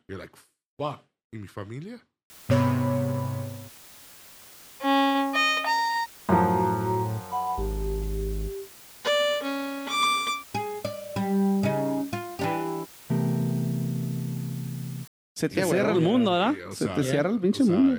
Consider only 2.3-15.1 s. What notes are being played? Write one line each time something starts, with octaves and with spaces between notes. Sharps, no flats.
G#2 C3 B3 C#5 B5
C#4
D#5
A#5
F#2 A2 F3 F#4 A#5
F#5 B5
G#1 G4
D5
C#4
D6
G#4
D5
G3
C#3 D#4
F4
E3 D4 G4
C3 E3 A3 B3 G4 A#4